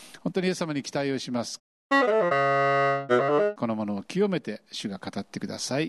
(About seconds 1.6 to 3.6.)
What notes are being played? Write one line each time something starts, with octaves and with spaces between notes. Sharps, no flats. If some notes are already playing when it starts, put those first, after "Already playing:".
C#4
B3
G#3
A3
F3
C#3
B2
C#3
D3
G#3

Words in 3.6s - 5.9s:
このものを清めて、主が語ってください。